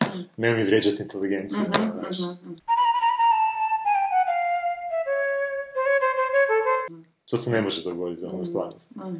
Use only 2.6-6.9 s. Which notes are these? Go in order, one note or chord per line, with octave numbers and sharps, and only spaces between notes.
A#5
B5
A#5
B5
A#5
B5
A#5
A5
G#5
G5
F#5
F5
E5
C#5
C5
C#5
C5
C5
C#5
A4
C5